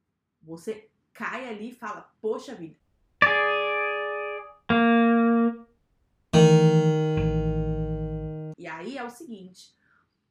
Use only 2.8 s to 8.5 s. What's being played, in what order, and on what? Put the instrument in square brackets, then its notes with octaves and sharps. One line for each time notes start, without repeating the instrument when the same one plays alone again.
[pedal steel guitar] G#4 D5
A#3
[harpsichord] D#3 [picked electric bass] E3 A3
[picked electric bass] A1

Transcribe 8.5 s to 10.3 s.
E aí é o seguinte: